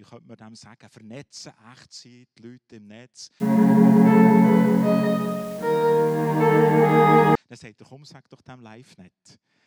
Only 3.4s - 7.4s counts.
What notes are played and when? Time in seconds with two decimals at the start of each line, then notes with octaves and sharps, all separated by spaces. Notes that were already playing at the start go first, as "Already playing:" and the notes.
Already playing: C#3 F#3 A3
4.05 A4
4.43 B4
4.82 D#5
5.61 D#3 G3 A#3 A#4
6.39 A4
6.79 G#4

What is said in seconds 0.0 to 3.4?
Wie könnte man dem sagen? Vernetzen, echt sein, die Leute im Netz.